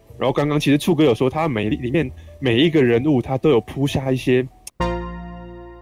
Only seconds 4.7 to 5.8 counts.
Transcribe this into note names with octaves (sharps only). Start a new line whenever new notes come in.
A#1 F3 F4 A#5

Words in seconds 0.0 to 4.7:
然后刚刚其实处哥有说，他每里面每一个人物他都有铺下一些。